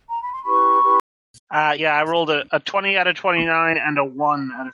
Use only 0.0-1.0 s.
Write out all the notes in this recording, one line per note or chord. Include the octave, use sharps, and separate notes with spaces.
A#5
B5
C6
C#4 E4 G4 B4 B5 C#6
C#4 E4 G4 B4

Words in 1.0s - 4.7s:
Uh, yeah, I rolled a, a 20 out of 29 and a 1 out of